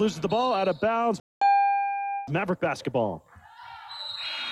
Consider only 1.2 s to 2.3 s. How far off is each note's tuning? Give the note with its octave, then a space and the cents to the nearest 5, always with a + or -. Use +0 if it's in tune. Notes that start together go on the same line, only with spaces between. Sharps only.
G5 +35